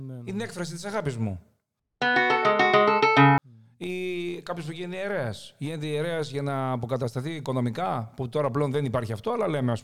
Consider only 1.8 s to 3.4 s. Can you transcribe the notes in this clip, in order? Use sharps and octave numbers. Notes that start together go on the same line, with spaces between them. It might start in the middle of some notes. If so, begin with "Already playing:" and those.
B3
F#4
A4
G#3
F#4
G#3
A4
A4
C#3